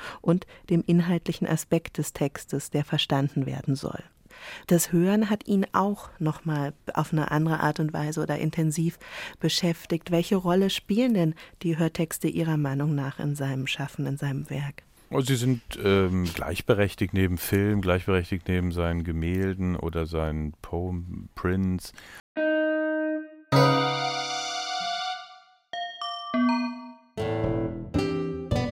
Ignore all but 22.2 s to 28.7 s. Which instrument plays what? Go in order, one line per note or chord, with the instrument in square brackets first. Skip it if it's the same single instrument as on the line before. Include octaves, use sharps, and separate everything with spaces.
[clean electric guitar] D#4
[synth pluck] C#3 [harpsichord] D#4 B4 [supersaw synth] F5 F#5 D6
[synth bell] F5
D6
B3
A#5
[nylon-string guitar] E2 A2 A3
[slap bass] E1
[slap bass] E2 E3 D4 [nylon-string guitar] C4 G4
[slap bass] E1 G2 A#2 [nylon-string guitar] B3 D5